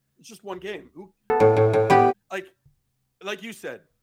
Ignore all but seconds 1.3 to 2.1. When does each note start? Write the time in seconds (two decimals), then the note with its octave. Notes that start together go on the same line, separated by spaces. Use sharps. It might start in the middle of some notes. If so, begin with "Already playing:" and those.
Already playing: A3 B3 A4
1.40 A2
1.57 A2
1.73 A2
1.90 B3 G4